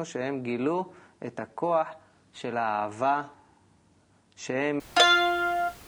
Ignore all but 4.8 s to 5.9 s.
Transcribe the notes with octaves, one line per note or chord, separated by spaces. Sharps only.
F4 F5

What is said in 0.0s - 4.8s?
שהם גילו את הכוח של האהבה, שהם